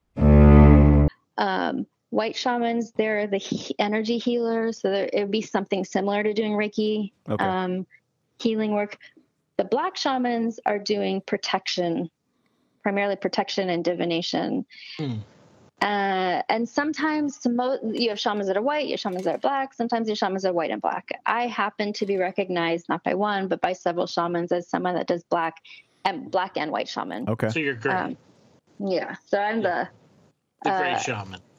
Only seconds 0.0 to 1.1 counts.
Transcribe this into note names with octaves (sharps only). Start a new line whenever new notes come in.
D2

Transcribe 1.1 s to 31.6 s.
Um, white shamans they're the he- energy healers, so there, it would be something similar to doing Reiki Okay. um, healing work. The black shamans are doing protection, primarily protection and divination. Uh, and sometimes to you have shamans that are white, you have shamans that are black. Sometimes your shamans are white and black. I happen to be recognized not by one, but by several shamans as someone that does black and black and white shaman. Okay. So you're great. Um, yeah, so I'm the the uh, gray shaman.